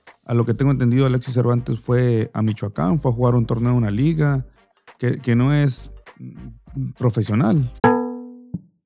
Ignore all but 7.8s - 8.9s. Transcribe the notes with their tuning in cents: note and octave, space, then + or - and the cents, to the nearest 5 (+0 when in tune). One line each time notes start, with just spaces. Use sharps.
B3 +0 A4 +30 G#5 +0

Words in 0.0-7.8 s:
a lo que tengo entendido, Alexis Cervantes fue a Michoacán, fue a jugar un torneo, una liga, que, que no es profesional.